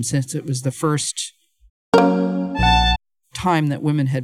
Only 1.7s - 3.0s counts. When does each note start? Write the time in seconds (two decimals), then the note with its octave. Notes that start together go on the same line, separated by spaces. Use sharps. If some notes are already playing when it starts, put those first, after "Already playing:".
1.94 F#3 A#3 C#4 A#4
2.59 A#1 F#5 A5